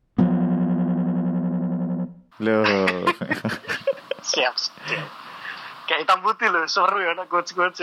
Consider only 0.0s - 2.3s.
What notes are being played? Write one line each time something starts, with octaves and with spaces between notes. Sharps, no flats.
F3 F#3 B3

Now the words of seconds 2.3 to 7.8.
Loh. Siap. siap. Kayak hitam putih loh, seru ya anak coach-coach